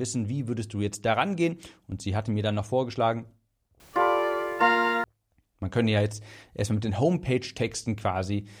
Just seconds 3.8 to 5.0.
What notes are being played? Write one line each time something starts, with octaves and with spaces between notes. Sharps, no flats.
F4 G4 A4 D5 B5
A#3 F4 F5 A#5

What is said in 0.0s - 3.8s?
wissen, wie würdest du jetzt daran gehen? Und sie hatte mir dann noch vorgeschlagen,